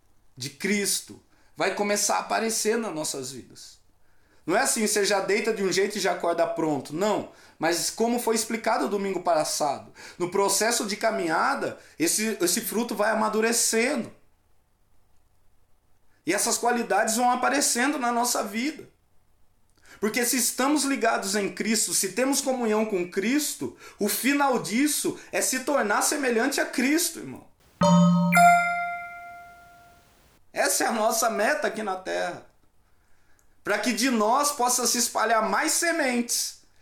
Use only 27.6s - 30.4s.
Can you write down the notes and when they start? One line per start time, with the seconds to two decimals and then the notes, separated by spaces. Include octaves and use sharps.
27.81 F3 D5 A#5
28.32 F5 F6 C7 D7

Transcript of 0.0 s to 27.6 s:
de Cristo vai começar a aparecer nas nossas vidas. Não é assim, você já deita de um jeito e já acorda pronto. Não. Mas como foi explicado domingo passado, no processo de caminhada, esse, esse fruto vai amadurecendo. E essas qualidades vão aparecendo na nossa vida. Porque se estamos ligados em Cristo, se temos comunhão com Cristo, o final disso é se tornar semelhante a Cristo, irmão.